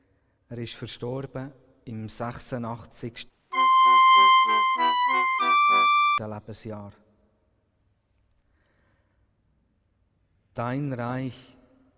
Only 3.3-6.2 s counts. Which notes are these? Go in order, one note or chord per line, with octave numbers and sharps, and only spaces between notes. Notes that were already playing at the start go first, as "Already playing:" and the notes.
C4 F#4 C6
C4 F#4
G3 C4 G4
A3 E4 G4 C6
B3 E4 G4 B5
C4 F#4 C6
B3 E4 G4 D6
G3 B3 E4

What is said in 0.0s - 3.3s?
Er ist verstorben im 86.